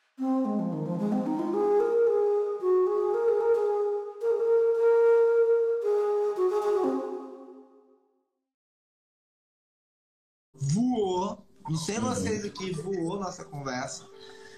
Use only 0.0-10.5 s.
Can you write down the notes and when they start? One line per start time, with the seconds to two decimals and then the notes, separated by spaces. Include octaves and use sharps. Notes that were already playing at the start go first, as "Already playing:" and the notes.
0.19 C4
0.45 G#3
0.59 F3
0.73 D#3
0.86 F3
1.00 G#3
1.12 C4
1.26 D#4
1.39 F4
1.54 G#4
1.80 A#4
2.07 G#4
2.61 F#4
2.87 G#4
3.14 A#4
3.28 G#4
3.41 A#4
3.55 G#4
4.22 A#4
4.31 G#4
4.40 A#4
4.75 A#4
5.83 G#4
6.37 F#4
6.50 G#4
6.63 G#4
6.77 F#4
6.84 C4